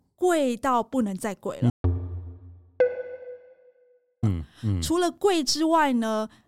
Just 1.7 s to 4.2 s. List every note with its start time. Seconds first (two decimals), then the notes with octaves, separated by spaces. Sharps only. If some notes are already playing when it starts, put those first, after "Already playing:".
1.84 F2
2.80 B4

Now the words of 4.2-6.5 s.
嗯”嗯，除了贵之外呢？